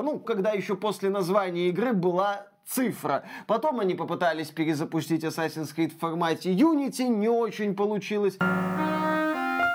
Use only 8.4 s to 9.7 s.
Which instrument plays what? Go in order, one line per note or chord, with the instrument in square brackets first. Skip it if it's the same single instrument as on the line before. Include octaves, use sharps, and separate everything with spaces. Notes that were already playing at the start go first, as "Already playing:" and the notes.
[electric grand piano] A1 F#3 F6
[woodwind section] D#4
C4 F4
[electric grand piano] F5 F6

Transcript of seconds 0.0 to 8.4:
ну, когда еще после названия игры была цифра. Потом они попытались перезапустить Assassin's Creed в формате Unity, не очень получилось.